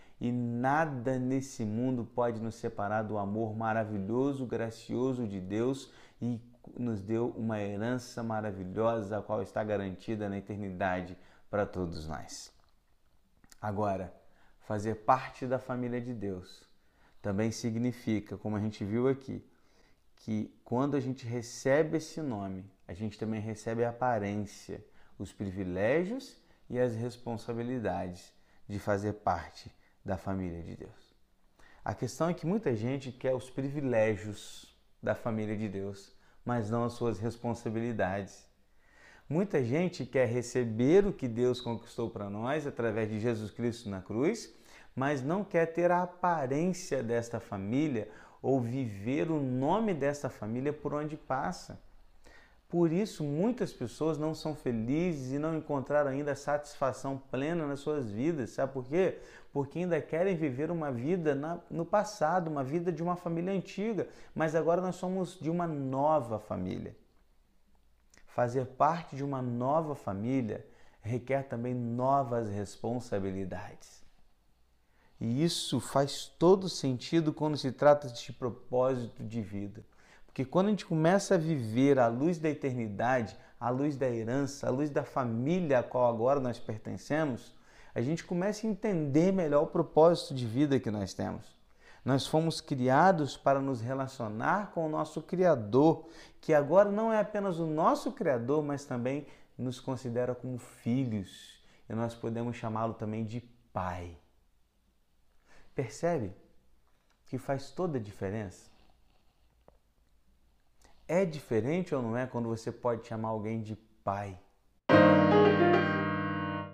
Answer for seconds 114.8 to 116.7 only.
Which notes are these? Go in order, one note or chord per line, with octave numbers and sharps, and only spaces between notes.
G2 D#3 A#3 D#4 C5
G#4
G4
F4
G4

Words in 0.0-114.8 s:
E nada nesse mundo pode nos separar do amor maravilhoso, gracioso de Deus e nos deu uma herança maravilhosa, a qual está garantida na eternidade para todos nós. Agora, fazer parte da família de Deus também significa, como a gente viu aqui, que quando a gente recebe esse nome, a gente também recebe a aparência, os privilégios e as responsabilidades de fazer parte da família de Deus. A questão é que muita gente quer os privilégios da família de Deus, mas não as suas responsabilidades. Muita gente quer receber o que Deus conquistou para nós através de Jesus Cristo na cruz, mas não quer ter a aparência desta família ou viver o nome desta família por onde passa. Por isso, muitas pessoas não são felizes e não encontraram ainda satisfação plena nas suas vidas. Sabe por quê? Porque ainda querem viver uma vida na, no passado, uma vida de uma família antiga, mas agora nós somos de uma nova família. Fazer parte de uma nova família requer também novas responsabilidades. E isso faz todo sentido quando se trata de propósito de vida. Porque quando a gente começa a viver a luz da eternidade, a luz da herança, a luz da família a qual agora nós pertencemos, a gente começa a entender melhor o propósito de vida que nós temos. Nós fomos criados para nos relacionar com o nosso Criador, que agora não é apenas o nosso Criador, mas também nos considera como filhos. E nós podemos chamá-lo também de Pai. Percebe que faz toda a diferença? É diferente ou não é quando você pode chamar alguém de pai?